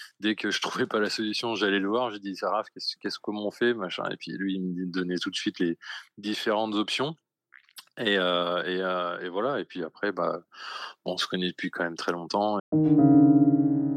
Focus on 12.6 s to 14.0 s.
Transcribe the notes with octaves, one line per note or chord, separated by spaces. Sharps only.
D#3
D3
C#3
D3